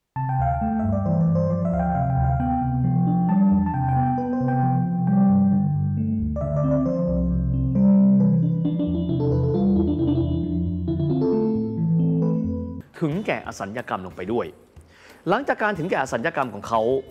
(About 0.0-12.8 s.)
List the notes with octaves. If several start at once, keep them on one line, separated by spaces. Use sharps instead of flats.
C3 A5
G5
D2 F5
G5
A3
G2 E5
D5
E3 C5
D5
G2
C5
F3 D5
E5
D2 F5
G5
C3 F5
G5
D2
F5
B3 G5
C3
F3
D4
G3 A5
E2
A5
C3 G5
G5
B3
G5
B3 B4
C5
C3
G5
F3
C3
G3 G5
G2
D3
G2
A3
D2
D5
D3 E5
D5
C4
D5
F3 C5
C2
C3
C4
G3 C5
C3
E3 B4
D4
F3 D4
D4
E2
E4
C3 E4
A4
E2 B4
A4
G3 F4
E2 E4
D4
C3 E4
D4
E4
E2
F3
F2
D3 E4
E4
C4 F4
A4
A3
A2
E3
C4
A3 B4
F2